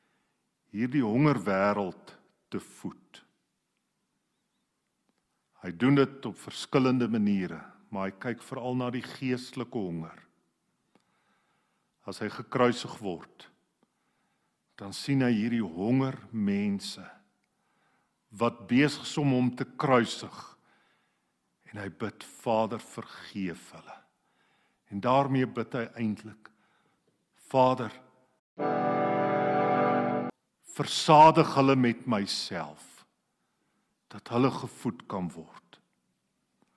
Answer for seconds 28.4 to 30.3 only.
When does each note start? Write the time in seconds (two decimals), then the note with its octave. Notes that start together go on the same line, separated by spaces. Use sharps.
28.60 B2 D3 E3 G3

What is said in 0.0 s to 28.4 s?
hierdie honger wêreld te voed. Hy doen dit op verskillende maniere, maar hy kyk veral na die geestelike honger. As hy gekruisig word, dan sien hy hierdie honger mense wat besig is om hom te kruisig en hy bid Vader vergeef hulle. En daarmee bid hy eintlik Vader